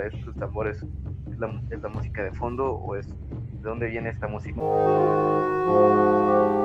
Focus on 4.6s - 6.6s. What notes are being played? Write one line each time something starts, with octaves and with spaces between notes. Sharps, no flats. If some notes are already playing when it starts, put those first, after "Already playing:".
Already playing: G#2 D#3
D#4
F#4
F4
F#4
G#2 F3
G4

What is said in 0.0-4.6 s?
¿Estos tambores es la, es la música de fondo o es de dónde viene esta música?